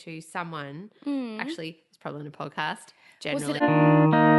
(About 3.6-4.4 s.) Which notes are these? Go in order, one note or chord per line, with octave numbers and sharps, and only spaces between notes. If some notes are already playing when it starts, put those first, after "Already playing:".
Already playing: A#3 D4 F4
D#3
A#3 D#4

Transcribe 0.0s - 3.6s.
to. Someone hmm. actually, probably on a podcast. Generally,